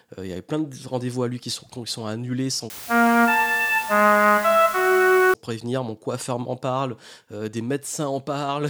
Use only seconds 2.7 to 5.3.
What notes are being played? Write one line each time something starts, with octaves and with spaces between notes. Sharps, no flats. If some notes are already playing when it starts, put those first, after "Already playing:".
A#3
A5
G#3
E5
F#4